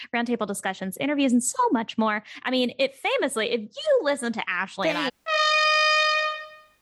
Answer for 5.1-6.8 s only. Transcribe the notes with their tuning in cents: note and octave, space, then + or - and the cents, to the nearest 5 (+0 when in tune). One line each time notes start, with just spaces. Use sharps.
D#5 -20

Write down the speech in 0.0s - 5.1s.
roundtable discussions, interviews, and so much more. I mean, it famously, if you listen to Ashley famously.